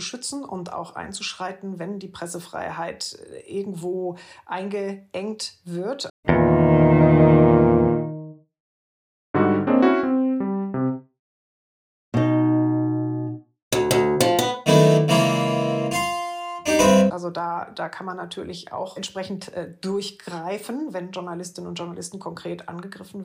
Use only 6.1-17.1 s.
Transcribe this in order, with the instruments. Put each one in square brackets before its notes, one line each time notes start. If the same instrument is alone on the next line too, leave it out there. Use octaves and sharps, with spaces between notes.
[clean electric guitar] E2 [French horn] A#2 [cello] D#3
[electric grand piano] G#2 D3 G3 D#4 F#4
A#3 C4 D4 G#4 C#5 D#5
C#4 E4 F#4
C4
G3
C3
[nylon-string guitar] B2 D#4
[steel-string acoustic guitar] D2
D2
F3
B3
[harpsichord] D#3 F#3 A3 B3 D4 E4
C#3 E3 G#3 A#3 E4 F4
F4 F5 C6
D4 D#4 G4
G2 G#3 C4 B4 E5 B5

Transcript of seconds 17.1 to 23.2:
Also da, da kann man natürlich auch entsprechend durchgreifen, wenn Journalistinnen und Journalisten konkret angegriffen